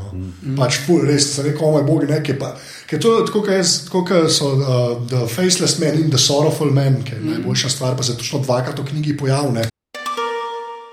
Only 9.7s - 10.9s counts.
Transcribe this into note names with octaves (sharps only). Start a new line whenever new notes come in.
D5
D6
A#4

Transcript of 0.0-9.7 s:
No. Mm. Pač ful, res sem rekel, moj bog, nekaj pa. Ker to je tako, kot so uh, The Faceless Man in The Sorrowful Man, ki je mm. najboljša stvar, pa se točno dvakrat v knjigi pojavlja.